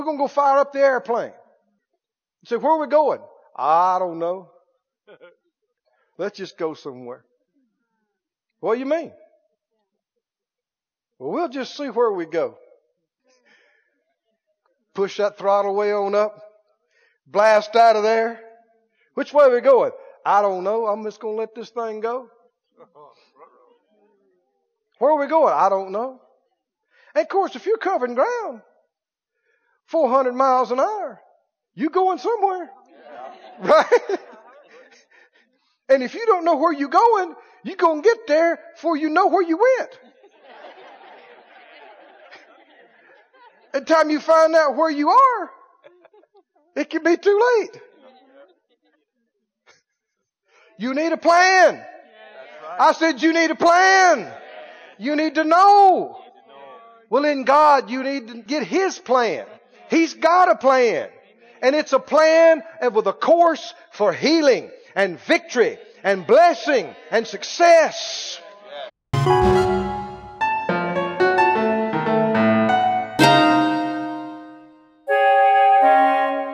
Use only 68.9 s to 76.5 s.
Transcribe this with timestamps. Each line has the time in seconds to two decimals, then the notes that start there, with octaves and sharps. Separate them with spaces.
69.13 A#2 C#3 C6
69.26 F#4 G#5 B5
69.42 C2 G#2 G3
69.53 G3 E5 F6
70.41 A5
70.69 F3
70.96 C#5
71.20 F#4
71.38 A5
71.55 A3
71.93 D#3
72.06 A3
72.35 A2
72.69 F#5
73.19 D#4 C5 F5 A#5
75.09 G#4 C#5 G5
75.82 C#4 D#5 C6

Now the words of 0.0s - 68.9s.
going to go fire up the airplane. Say, where are we going? I don't know. Let's just go somewhere. What do you mean? Well, we'll just see where we go. Push that throttle way on up. Blast out of there. Which way are we going? I don't know. I'm just going to let this thing go. Where are we going? I don't know. And of course, if you're covering ground 400 miles an hour, you're going somewhere. Right? and if you don't know where you're going, you're going to get there before you know where you went. At the time you find out where you are, it can be too late. You need a plan. I said you need a plan. You need to know. Well, in God, you need to get His plan. He's got a plan. And it's a plan with a course for healing and victory and blessing and success